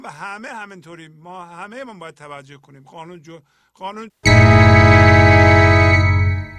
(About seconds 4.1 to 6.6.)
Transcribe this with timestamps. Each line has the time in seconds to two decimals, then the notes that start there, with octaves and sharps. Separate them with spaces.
4.26 F#1 A2 D#4 E4 G#4 B6 C#7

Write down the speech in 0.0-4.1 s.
و همه همینطوری. ما همه ما باید توجه کنیم. قانون جو قانون